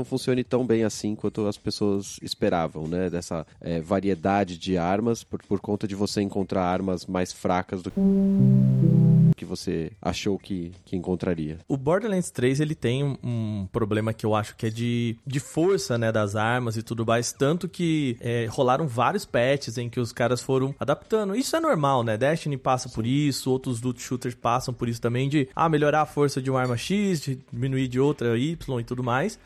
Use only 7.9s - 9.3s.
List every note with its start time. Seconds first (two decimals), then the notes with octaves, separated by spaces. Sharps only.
7.97 G3
8.39 C3
8.82 E3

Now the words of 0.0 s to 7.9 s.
não funcione tão bem assim quanto as pessoas esperavam, né? Dessa é, variedade de armas por, por conta de você encontrar armas mais fracas do